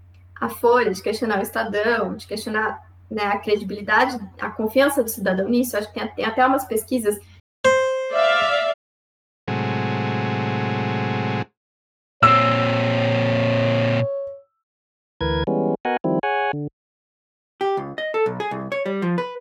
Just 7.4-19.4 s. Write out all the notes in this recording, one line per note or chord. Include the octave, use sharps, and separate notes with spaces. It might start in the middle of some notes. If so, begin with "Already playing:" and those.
C5
D5 E5 F5
A2 C3 F#3 G#3
A#2 C4 C#5 E6
D2 E3 A#4 B4 G#6
E3 G3 G#3 B3 C#4
B3 F#4 A#4 D#5 F#5 G#5
D#3 F3 G3 C4 E4
G#4 C#5 F#5 G#5
D3
G4
C#2
D#5
A4
B1
G#4
C2
C#5
G3
F3
B4